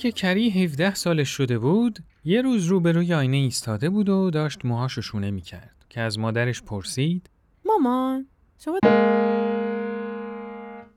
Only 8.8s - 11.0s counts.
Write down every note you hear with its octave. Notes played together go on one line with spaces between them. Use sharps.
G#3 A#3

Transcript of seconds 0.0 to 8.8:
که کری 17 سالش شده بود، یه روز روبروی آینه ایستاده بود و داشت موهاشو شونه می کرد که از مادرش پرسید مامان شما